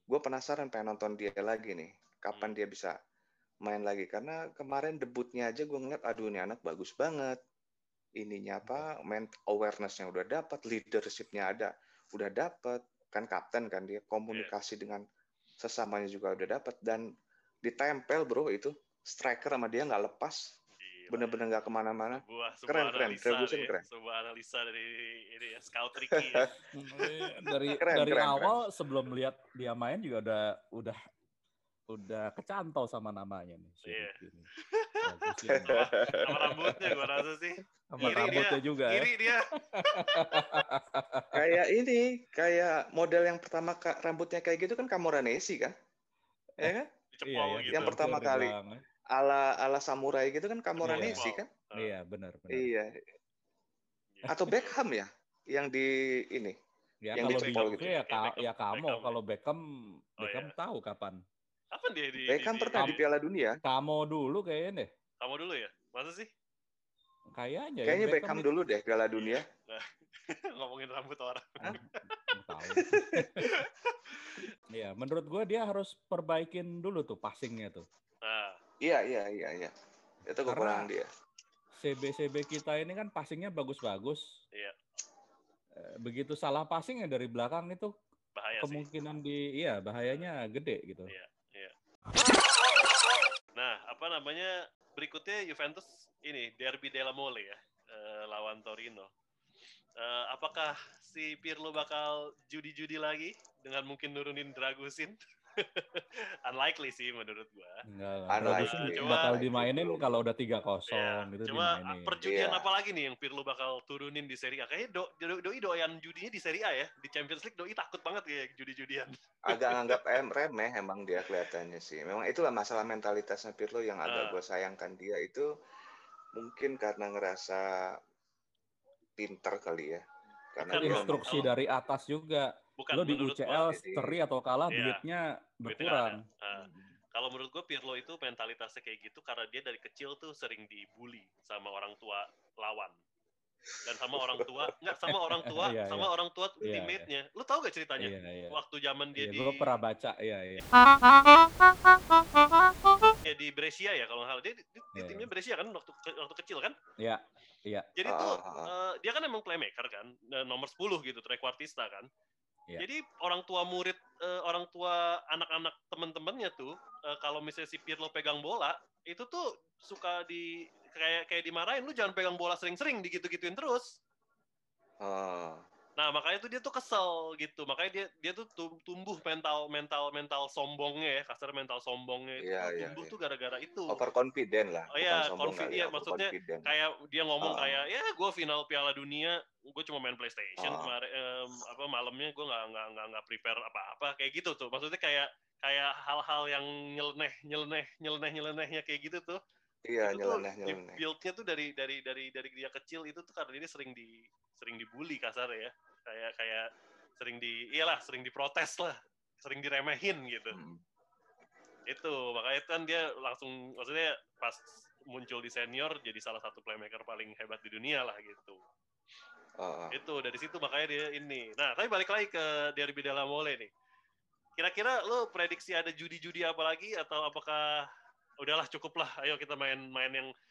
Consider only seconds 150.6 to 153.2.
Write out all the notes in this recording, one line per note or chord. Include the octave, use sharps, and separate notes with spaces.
B3
C#4
B3
C#4
D4
E4
F#4
F#4
E4
D4
E4
F#4
G4
A4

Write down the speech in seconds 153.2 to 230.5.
ya di Brescia ya kalau salah dia, dia, dia Iya. timnya Brescia kan waktu waktu kecil kan Iya, iya. jadi Ah, tuh eh, dia kan emang playmaker kan eh, nomor 10 gitu trequartista kan Iya. jadi orang tua murid eh, orang tua anak-anak temen-temennya tuh eh, kalau misalnya si Pirlo pegang bola itu tuh suka di kayak kayak dimarahin lu jangan pegang bola sering-sering digitu-gituin terus Oh, nah makanya tuh dia tuh kesel gitu makanya dia dia tuh tum- tumbuh mental mental mental sombongnya ya kasar mental sombongnya itu tuh iya, tumbuh iya. tuh gara-gara itu overconfident lah. Oh iya, Bukan sombong confi- kali iya, ya, maksudnya kayak dia ngomong Ah. kayak ya gue final Piala Dunia gue cuma main PlayStation Ah. kemarin em, apa malamnya gue nggak nggak nggak nggak prepare apa-apa kayak gitu tuh maksudnya kayak kayak hal-hal yang nyeleneh nyeleneh nyeleneh nyelenehnya kayak gitu tuh Iya, itu tuh nyeleneh, di nyeleneh. build-nya tuh dari dari dari dari dia kecil itu tuh karena dia sering di sering dibully kasar ya kayak kayak sering di iyalah sering diprotes lah sering diremehin gitu Hmm. itu makanya kan dia langsung maksudnya pas muncul di senior jadi salah satu playmaker paling hebat di dunia lah gitu Oh. itu dari situ makanya dia ini. Nah tapi balik lagi ke derby della mole nih. Kira-kira lo prediksi ada judi-judi apa lagi? Atau apakah udahlah cukup lah ayo kita main main yang